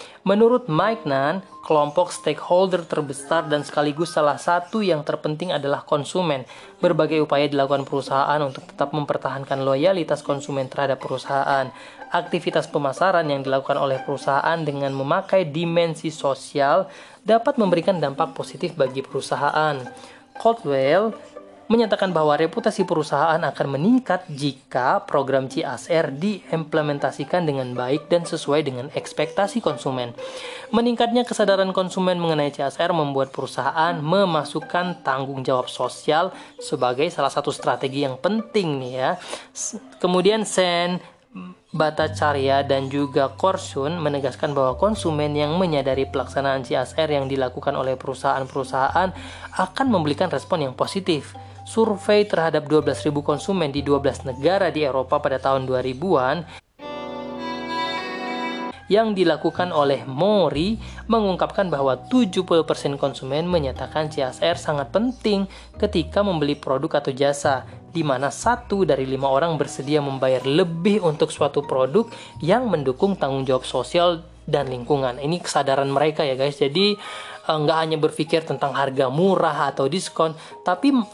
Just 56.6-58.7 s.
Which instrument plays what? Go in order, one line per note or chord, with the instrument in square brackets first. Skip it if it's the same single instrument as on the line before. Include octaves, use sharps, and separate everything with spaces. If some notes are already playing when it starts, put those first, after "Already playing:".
[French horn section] E2 C#3 F#3 B3 [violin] D4
[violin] E4
E4
[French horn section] F#2 E3 G3 B3 [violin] F#4
[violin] E4